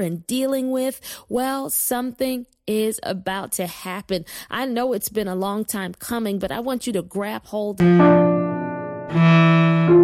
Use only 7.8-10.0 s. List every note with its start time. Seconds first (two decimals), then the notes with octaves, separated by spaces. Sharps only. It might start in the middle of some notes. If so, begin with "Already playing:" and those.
Already playing: F3
7.99 D4
9.13 E3
9.88 F4